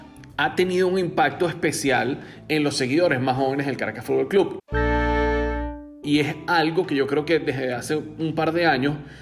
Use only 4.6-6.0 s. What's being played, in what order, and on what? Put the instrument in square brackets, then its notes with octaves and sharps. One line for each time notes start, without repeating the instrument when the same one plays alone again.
[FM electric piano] A#1 G6 A#6 [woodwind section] A#3 A4 [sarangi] D4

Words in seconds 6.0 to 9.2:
Y es algo que yo creo que desde hace un par de años